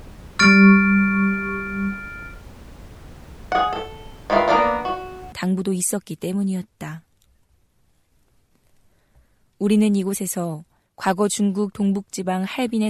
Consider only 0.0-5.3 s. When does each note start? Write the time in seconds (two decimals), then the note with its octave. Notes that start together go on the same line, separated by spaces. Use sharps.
0.39 G3 C#6 F6 A6 D7
3.52 G#4 F#5
3.73 A4
4.30 D#3 F4 B4 E5 F5
4.48 A#3 B3 D4 D#4 A#4
4.85 F#4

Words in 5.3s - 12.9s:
당부도 있었기 때문이었다. 우리는 이곳에서 과거 중국 동북지방 할빈에